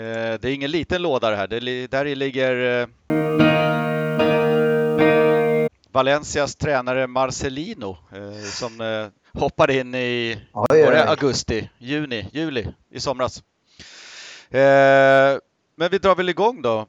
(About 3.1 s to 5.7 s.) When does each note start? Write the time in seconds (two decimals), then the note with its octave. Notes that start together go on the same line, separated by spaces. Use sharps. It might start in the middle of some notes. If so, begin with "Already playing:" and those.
Already playing: D#3 A#3 D#4
3.39 D#3 A#3 D#4
4.19 D#3 A#3 D#4
4.99 D#3 A#3 D#4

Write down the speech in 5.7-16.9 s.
Valencias tränare Marcelino eh, som hoppade in i Oj, oj. augusti, juni, juli i somras. Men vi drar väl igång då.